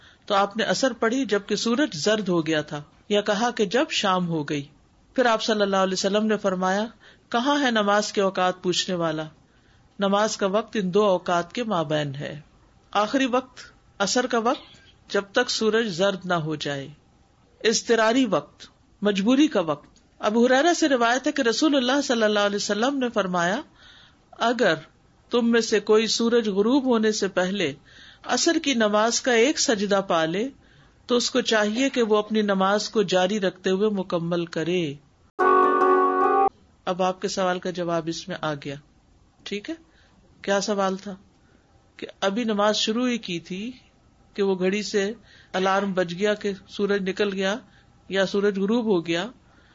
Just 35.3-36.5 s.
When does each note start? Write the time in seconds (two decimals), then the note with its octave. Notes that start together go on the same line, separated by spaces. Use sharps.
35.39 A#3 C#4 F#4 G#4
35.63 D4 D5
35.81 C#4 F#4
36.21 G4 G#4